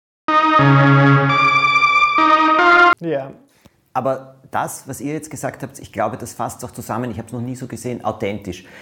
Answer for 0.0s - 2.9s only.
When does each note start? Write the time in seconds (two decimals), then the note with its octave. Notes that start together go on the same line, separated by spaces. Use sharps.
0.28 D#4
0.59 C#3
1.29 D6
2.18 D#4
2.59 F4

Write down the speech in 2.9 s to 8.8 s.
Ja. Aber das, was ihr jetzt gesagt habt, ich glaube, das fasst auch zusammen, ich habe es noch nie so gesehen, authentisch.